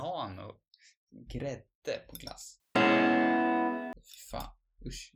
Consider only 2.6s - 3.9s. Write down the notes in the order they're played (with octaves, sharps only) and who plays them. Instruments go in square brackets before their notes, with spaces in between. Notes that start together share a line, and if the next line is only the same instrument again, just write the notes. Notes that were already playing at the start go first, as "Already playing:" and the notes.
[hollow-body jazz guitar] G#3 B3 C#4 E4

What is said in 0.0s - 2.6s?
banan och grädde på glass.